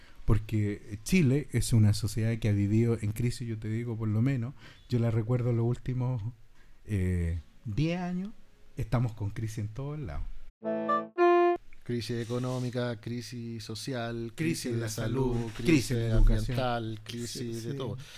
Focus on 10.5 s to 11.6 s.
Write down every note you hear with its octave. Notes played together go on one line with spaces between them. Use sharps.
A2 E3 A3
D5
F4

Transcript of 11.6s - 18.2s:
Crisis económica, crisis social, crisis, de la salud, crisis, ambiental, crisis de todo.